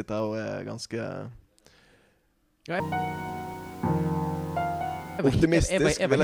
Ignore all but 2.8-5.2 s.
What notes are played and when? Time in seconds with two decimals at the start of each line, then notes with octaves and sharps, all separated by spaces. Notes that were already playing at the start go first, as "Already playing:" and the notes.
Already playing: F#2 D#3 A#5
2.92 F#5
3.83 F2 D#3
4.56 F5
4.81 F#5